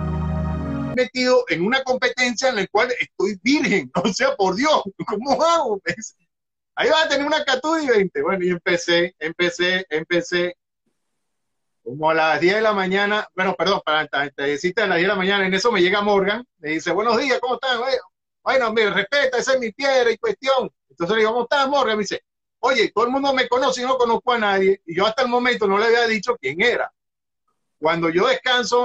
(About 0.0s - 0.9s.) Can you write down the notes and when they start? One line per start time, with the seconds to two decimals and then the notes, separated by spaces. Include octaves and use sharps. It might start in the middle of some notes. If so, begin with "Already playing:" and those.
Already playing: D#2 D#3 F#3 D#5
0.49 C#3 A#3 C#4